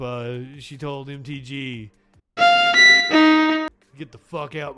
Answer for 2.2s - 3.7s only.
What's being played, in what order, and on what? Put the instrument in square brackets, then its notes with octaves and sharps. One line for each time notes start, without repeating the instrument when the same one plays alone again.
[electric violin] F5
B6
D#4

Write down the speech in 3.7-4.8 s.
"Get the fuck out